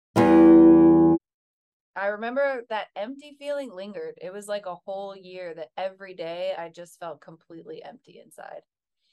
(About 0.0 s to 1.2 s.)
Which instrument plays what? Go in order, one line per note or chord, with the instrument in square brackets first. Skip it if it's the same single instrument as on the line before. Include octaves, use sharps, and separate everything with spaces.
[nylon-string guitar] E2 E3 G3